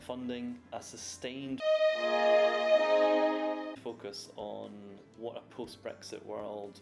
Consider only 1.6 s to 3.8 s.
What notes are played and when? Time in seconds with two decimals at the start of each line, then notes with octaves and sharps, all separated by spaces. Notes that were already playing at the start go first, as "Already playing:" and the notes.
Already playing: D#5
1.95 A#3 F4 G#4
2.75 C4 D#4 G#4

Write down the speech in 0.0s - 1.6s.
funding, a sustained